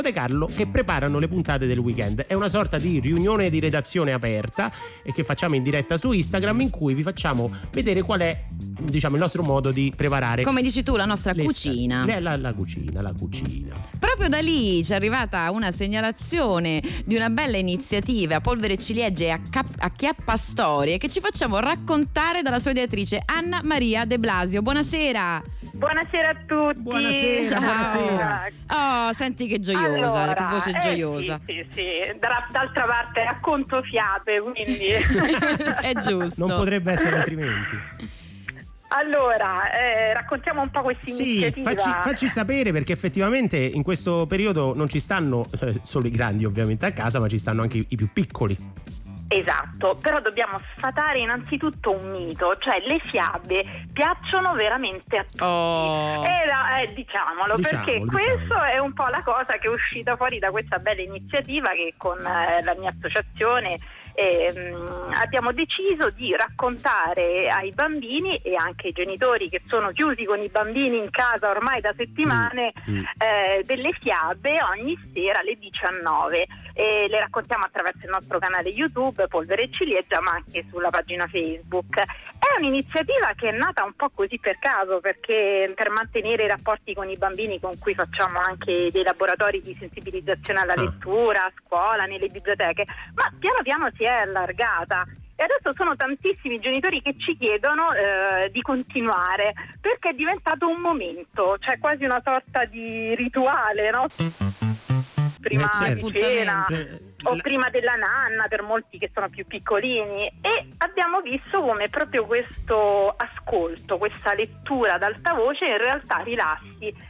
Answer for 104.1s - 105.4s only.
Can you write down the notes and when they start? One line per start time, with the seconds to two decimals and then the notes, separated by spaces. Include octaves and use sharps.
104.20 E3
104.41 G2
104.62 A2
104.90 C3
105.18 D3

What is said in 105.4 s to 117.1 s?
Prima Eh, di certo. cena Eh, o la- prima della nanna per molti che sono più piccolini e abbiamo visto come proprio questo ascolto, questa lettura ad alta voce in realtà rilassi